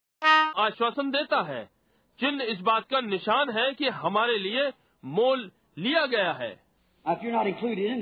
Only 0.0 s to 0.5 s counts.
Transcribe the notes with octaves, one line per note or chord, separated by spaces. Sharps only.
D#4